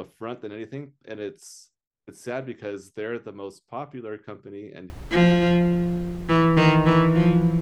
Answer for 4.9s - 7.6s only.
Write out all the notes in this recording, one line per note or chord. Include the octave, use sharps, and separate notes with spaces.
F3
E3
D#3
E3
F3